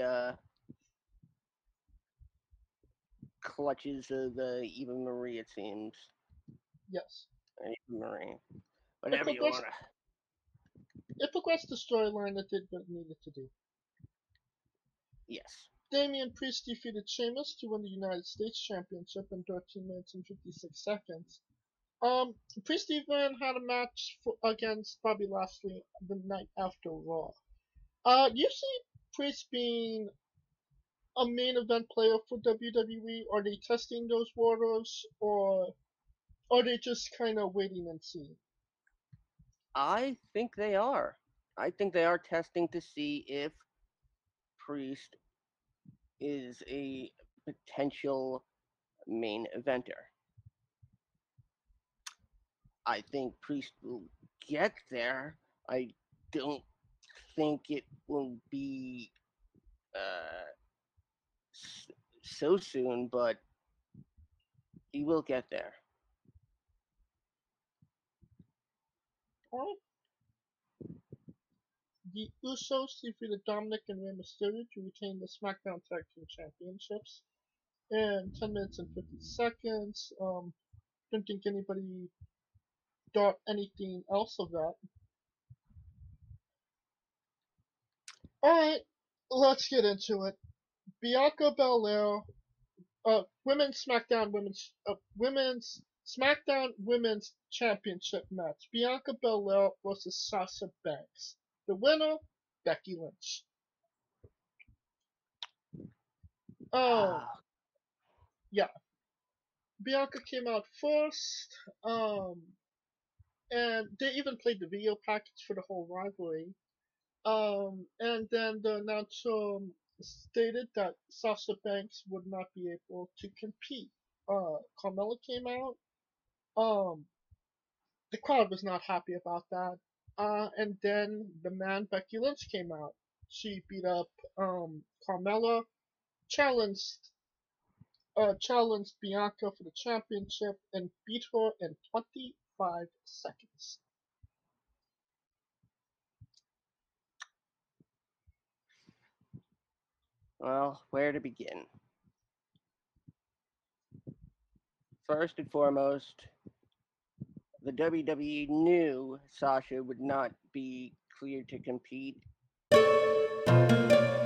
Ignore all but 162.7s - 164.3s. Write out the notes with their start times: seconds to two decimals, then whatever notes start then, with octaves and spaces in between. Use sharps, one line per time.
162.72 A4 C#5 D5
163.46 B2 F3
163.69 A#3
163.90 C#5 D5